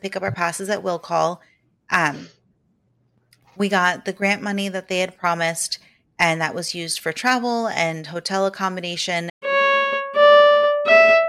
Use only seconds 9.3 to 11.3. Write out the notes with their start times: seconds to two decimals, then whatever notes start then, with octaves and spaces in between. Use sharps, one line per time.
9.45 C#5
10.16 D5
10.87 E5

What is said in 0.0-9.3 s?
pick up our passes at will call. Um, we got the grant money that they had promised, and that was used for travel and hotel accommodation